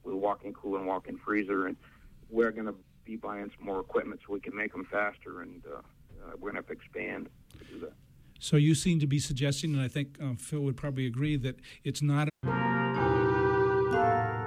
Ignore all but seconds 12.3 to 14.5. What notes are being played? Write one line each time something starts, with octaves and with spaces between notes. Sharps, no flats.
C3 F3 F#3 A#3 A#4
E2 A#2 D#4 G4 B4
A2 B3 A4 A#4 F5 F#6